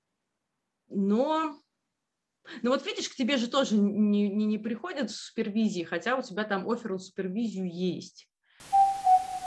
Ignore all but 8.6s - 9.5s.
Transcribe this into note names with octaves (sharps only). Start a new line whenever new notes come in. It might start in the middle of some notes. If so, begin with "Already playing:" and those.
G5
F#5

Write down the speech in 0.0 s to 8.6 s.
но вот видишь, к тебе же тоже не, не, не приходят супервизии, хотя у тебя там офер на супервизию есть.